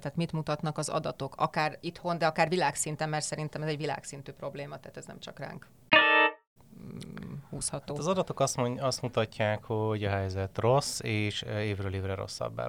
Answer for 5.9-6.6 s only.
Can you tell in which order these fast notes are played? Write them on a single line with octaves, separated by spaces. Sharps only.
D#4 D5 A#4 A4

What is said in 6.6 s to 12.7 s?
mm, húzható. Hát az adatok azt, mond, azt mutatják, hogy a helyzet rossz, és évről évre rosszabbá